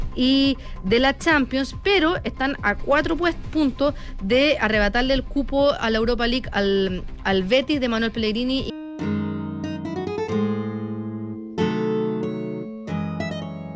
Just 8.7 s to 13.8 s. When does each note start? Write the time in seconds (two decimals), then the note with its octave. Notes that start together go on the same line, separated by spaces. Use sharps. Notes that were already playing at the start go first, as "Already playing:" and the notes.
Already playing: D#4
8.99 F#2 D#3 G#3
9.64 D#4
9.85 E4
9.96 F#4
10.07 G#4
10.18 A4
10.28 A2 G#3 C5
11.58 C3 D#3 F#3 A3 A4
12.23 C#5
12.87 F#2 E3 G#3 D#5
13.20 E5
13.31 D#5
13.42 C#5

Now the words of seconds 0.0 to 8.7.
y de la Champions, pero están a cuatro puntos de arrebatarle el cupo a la Europa League al, al Betis de Manuel Pellegrini